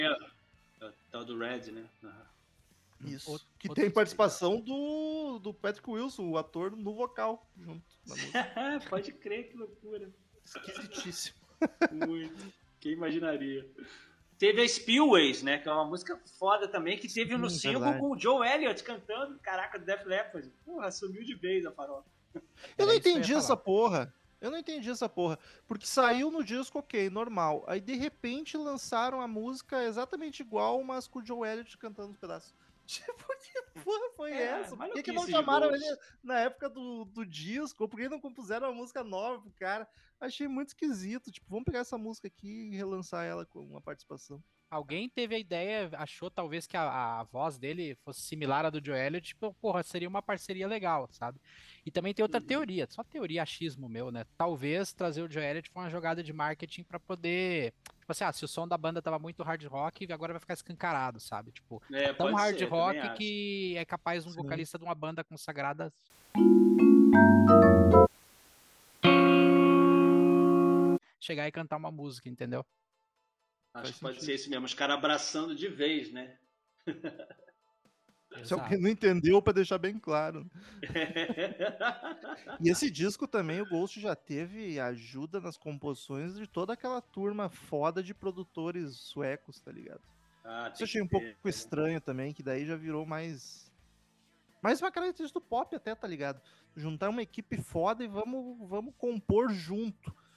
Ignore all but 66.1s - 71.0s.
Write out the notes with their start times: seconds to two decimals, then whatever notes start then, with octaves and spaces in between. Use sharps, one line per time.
66.35 G#3 B3 D4 E4 F4
66.79 A3 C#4 F4
67.13 G2 G#3 A#3 E5 A#5 G6
67.47 F#3 E4 A#4 E5 D#6 E6
67.62 F2 C#5 C#6 A6
67.91 F#4 A4 C5 F5 B5 E6
69.04 F3 C#4